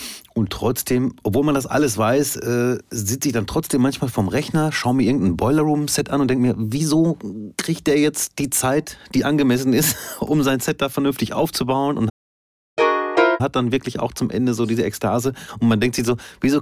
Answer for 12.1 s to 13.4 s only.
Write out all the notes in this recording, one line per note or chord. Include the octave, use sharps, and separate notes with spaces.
D4 F#4 G#4 A#4 D#5
E4 F4 A#4 C5 E5